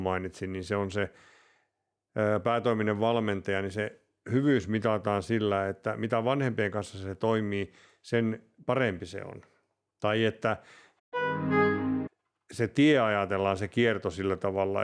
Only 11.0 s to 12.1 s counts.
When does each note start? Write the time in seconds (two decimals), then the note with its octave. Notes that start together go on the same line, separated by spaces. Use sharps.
11.13 G2 D#3 G#3 C4 B4
11.50 G#4